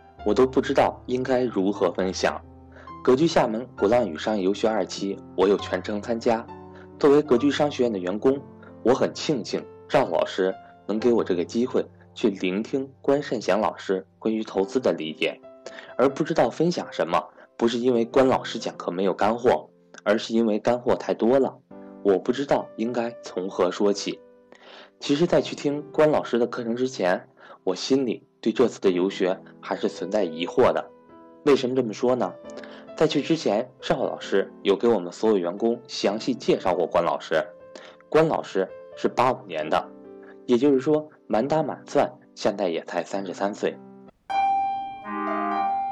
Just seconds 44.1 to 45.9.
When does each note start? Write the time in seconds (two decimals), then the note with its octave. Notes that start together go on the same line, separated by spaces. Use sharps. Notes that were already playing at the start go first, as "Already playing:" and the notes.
44.30 G5
45.03 G#3 D#4 G4
45.27 F5
45.51 G5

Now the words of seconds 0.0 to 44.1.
我都不知道应该如何分享。格局厦门鼓浪屿商业游学二期，我有全程参加。作为格局商学院的员工，我很庆幸赵老师能给我这个机会去聆听关胜祥老师关于投资的理解，而不知道分享什么。不是因为关老师讲课没有干货，而是因为干货太多了，我不知道应该从何说起。其实，在去听关老师的课程之前，我心里对这次的游学还是存在疑惑的。为什么这么说呢？在去之前，赵老师有给我们所有员工详细介绍过关老师。关老师是八五年的，也就是说，满打满算现在也才三十三岁。